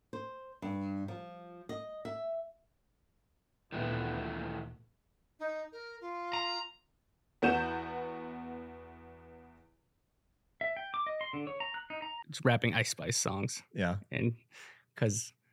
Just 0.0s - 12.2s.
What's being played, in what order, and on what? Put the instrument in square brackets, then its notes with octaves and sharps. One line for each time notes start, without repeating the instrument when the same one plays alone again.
[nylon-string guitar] C5
G2
F3
D#5
E5
[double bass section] D2 A#2 B3 [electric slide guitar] D#3 E3 A3
[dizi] D#4
A#4
F4
[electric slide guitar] A#5
[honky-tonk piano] E2 B3 F#4 G6 E7
[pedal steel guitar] E5
G5
D6
D#5
C6
D3
C#5
A#5
F#6
D#4
A#5